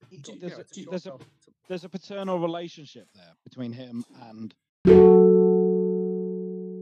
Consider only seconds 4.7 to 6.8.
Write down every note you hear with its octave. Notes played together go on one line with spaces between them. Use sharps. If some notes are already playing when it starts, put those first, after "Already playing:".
F#3 F#4 A4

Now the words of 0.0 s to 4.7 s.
do- there's a- it's a there's a- film. It's a- There's a paternal relationship there between him and